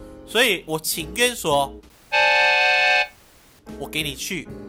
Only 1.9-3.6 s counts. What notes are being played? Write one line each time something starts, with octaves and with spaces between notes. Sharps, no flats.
C5 D5 F#5 G#5 A5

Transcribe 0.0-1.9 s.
所以我情愿说